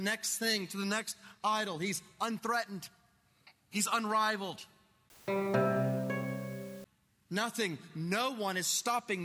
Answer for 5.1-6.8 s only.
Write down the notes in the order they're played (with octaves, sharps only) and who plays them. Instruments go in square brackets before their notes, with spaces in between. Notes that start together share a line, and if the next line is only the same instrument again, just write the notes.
[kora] G3
C3
C#5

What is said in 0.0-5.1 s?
next thing, to the next idol. He's unthreatened, he's unrivaled.